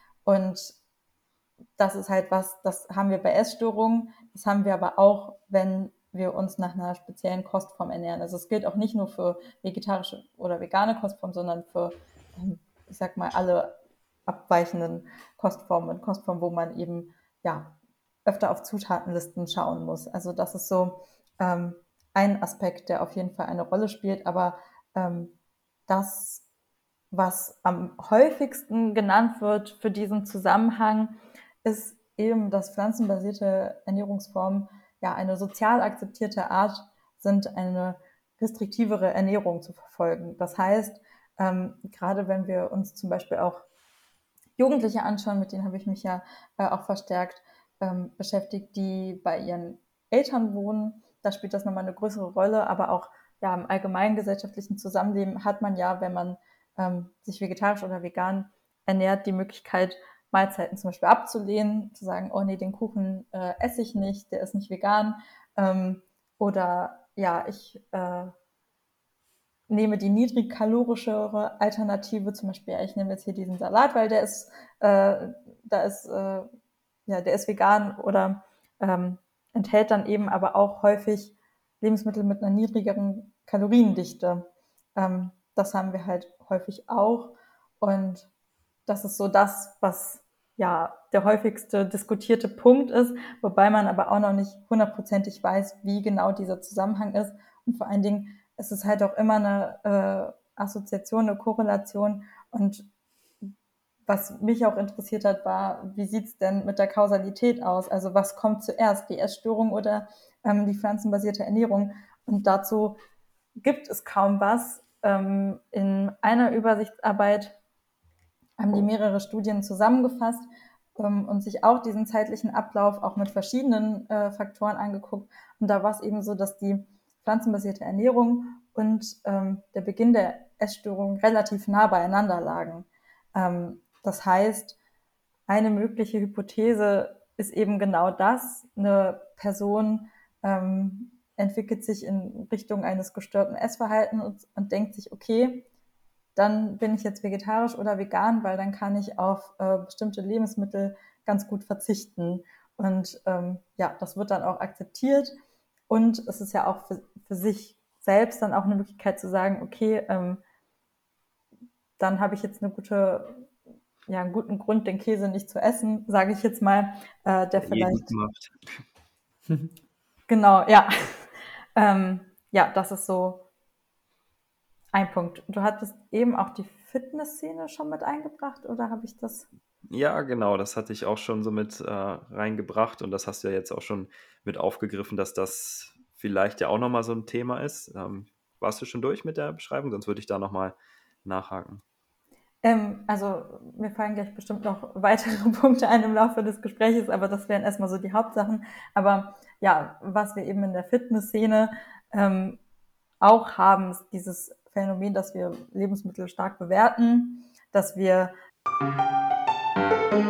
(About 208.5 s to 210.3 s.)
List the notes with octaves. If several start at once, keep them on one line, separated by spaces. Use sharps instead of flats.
D6
C#3
G5
F#5
A5
G2
A4
G#3